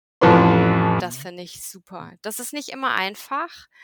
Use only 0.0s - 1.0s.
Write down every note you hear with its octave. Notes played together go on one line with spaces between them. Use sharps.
A1 F2 E3 A4 B4 C6